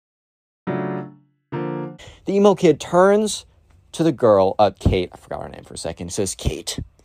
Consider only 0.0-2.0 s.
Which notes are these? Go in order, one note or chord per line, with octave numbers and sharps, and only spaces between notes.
C#3 F#3 A3 D4 F4
D3 F3 A#3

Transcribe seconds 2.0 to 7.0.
The emo kid turns to the girl, uh, Kate, I forgot her name for a second, says, Kate,